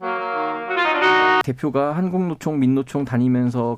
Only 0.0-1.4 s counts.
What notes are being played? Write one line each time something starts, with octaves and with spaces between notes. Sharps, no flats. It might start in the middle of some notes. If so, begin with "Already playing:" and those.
F#3 A#3
F#3
D#3
A#3
F#3 F#4
F4
F#3 D#4
D4 F4
D3 D#4 F#4
A#3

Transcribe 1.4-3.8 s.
대표가 한국노총, 민노총 다니면서